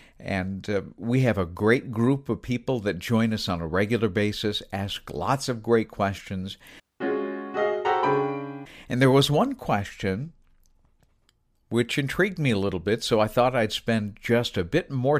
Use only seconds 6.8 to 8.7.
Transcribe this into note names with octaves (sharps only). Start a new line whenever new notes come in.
G#3 C#4 F4 F#4
F#4 G#4 D#5 F5
F#4 G4 A4 C5 F#5 A#5
C#3 D4 G5 B5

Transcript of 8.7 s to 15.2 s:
And there was one question which intrigued me a little bit, so I thought I'd spend just a bit more